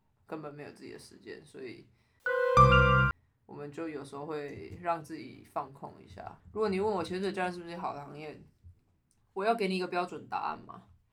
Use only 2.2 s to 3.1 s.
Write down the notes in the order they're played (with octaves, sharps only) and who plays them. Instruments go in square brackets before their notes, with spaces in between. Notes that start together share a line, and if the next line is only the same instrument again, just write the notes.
[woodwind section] B4 C5 [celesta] F#6
[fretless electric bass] C2 [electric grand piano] D6
[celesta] F6 F7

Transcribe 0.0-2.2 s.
根本没有自己的时间，所以